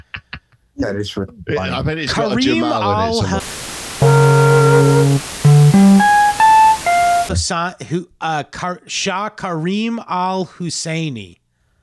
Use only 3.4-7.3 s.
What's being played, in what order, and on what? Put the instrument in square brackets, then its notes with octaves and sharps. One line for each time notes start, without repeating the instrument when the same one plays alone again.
[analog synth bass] C#3 [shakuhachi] A#4
[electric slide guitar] D3
G3
G#5
A5
F5